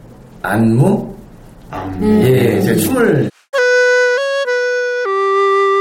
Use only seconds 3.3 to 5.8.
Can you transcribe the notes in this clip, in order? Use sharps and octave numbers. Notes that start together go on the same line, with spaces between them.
C#5
B4
C#5
B4
G4